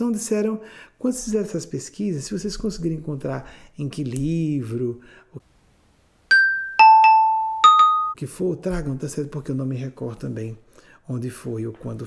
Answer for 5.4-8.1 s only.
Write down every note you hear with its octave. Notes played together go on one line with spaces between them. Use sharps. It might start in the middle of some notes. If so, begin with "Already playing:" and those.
G6
A5
A5
D#6
D#6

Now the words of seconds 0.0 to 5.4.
não disseram, quando fizeram essas pesquisas, se vocês conseguirem encontrar em que livro, o